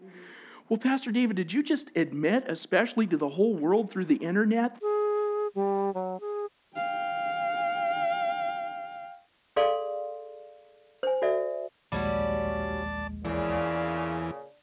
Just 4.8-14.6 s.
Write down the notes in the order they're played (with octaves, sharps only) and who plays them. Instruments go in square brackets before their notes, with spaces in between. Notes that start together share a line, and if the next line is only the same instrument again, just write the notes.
[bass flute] G#4
G3
F#3
G#4
[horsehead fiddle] F5 G5
[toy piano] G#4 A4 D5 F5 C6
C5 G#5
F#4 A4 D5 E5
[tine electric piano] A#1 D#2 G#3 [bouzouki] G3 C#4 F#4 [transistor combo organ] D5 A5
[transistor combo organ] E2 E3 [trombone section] A#2 C#3 [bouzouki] D4